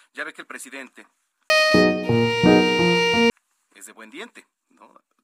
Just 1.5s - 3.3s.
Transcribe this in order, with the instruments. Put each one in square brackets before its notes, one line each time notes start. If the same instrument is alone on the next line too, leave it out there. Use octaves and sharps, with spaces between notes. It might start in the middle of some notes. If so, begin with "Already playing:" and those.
Already playing: [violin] D#5
[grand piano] F#3 B3 D#4 G#4
[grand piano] A#2 [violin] A#4
[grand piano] F#3 B3 D#4 G#4
F3
A#3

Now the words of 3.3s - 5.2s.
es de buen diente, ¿no?